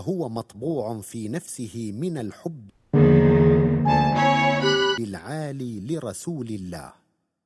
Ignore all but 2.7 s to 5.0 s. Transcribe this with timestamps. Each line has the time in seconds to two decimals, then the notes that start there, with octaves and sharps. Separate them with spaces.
2.94 E2 D3 D#3 F3 A#3 G#4
3.85 D2 G#5 A5
4.16 C4 E4 C#5
4.62 G4 B5 F#6